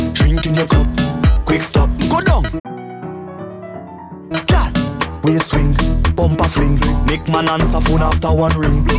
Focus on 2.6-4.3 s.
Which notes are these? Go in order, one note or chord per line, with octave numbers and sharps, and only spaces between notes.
B2 F#3 G5
F#5
F#5
F#2 D#3 F#3
C#5
A2 F#3 D5
D#5
E5
F2 D3 F#3 F5
A5
A#5
D3 F#3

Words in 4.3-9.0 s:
girl. Waist swing, bumper fling. Make man answer phone after one ring.